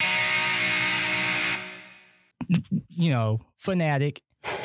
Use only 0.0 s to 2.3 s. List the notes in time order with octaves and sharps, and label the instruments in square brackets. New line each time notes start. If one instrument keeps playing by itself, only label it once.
[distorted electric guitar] F#3 D#4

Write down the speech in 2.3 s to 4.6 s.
you know fanatic